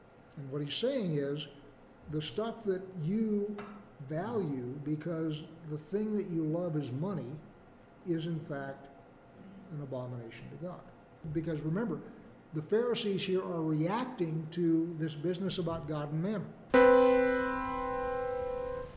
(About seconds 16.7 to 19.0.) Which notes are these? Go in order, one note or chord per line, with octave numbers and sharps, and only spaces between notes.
C4 B4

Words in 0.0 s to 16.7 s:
And what he's saying is the stuff that you value because the thing that you love is money is in fact an abomination to God. Because remember, the Pharisees here are reacting to this business about God and mammon.